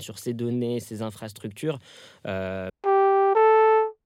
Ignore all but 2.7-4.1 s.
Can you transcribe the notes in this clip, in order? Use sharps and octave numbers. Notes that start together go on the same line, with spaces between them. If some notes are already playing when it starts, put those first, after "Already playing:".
G4
A4